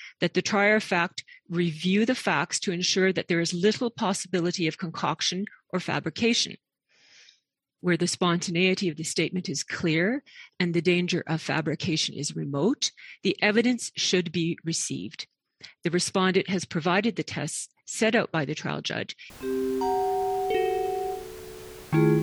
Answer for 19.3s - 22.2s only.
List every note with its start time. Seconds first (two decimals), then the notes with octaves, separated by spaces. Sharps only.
19.41 C4 G4
19.81 G4 F#5 A#5
20.50 F#4 A4
21.93 D#3 A3 E4 F4 G#4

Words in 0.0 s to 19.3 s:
that the trier of fact review the facts to ensure that there is little possibility of concoction or fabrication. Where the spontaneity of the statement is clear and the danger of fabrication is remote, the evidence should be received. The respondent has provided the tests set out by the trial judge